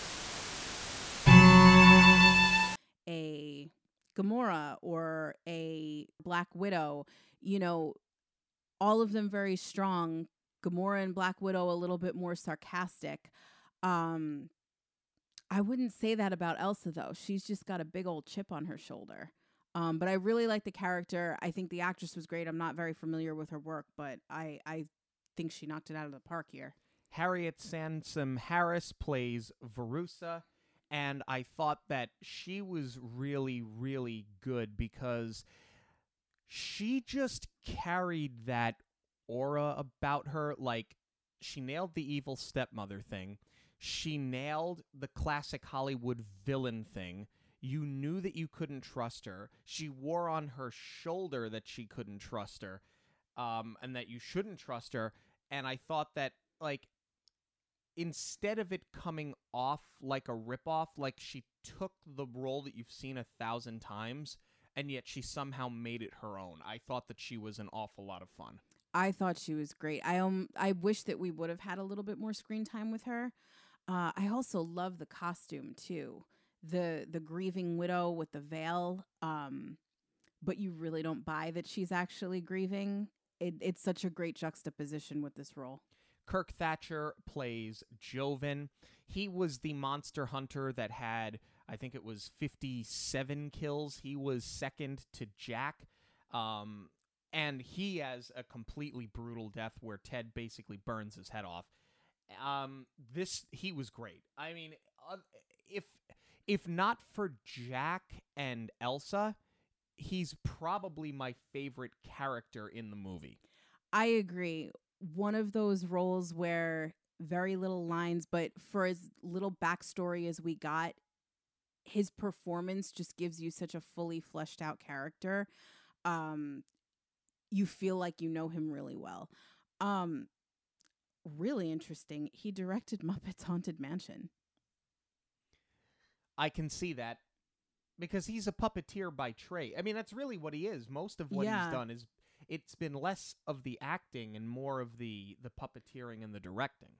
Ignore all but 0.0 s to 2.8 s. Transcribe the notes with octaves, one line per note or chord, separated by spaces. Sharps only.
F#1 C3 F3 F#3 A5 B5